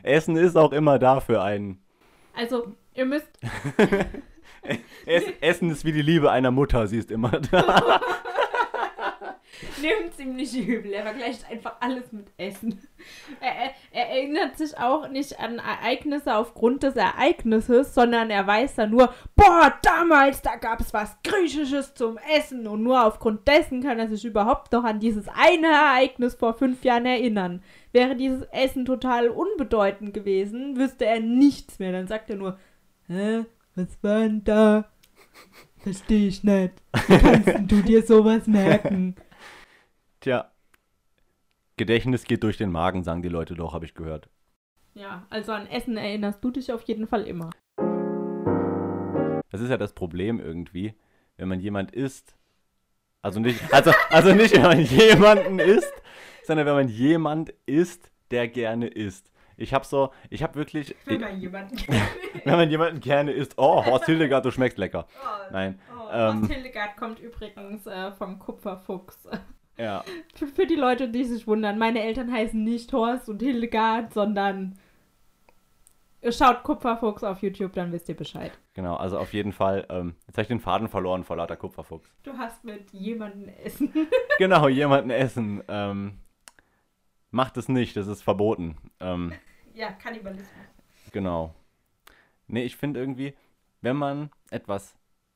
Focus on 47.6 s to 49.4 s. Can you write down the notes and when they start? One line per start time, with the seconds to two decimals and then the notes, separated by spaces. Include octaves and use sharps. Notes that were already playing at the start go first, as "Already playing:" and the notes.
47.78 F3 G#3 C#4 G#4 C5
48.46 G2 F3 C4 D#4 A#4
49.14 D#3 A#3 C#4 G4 C#5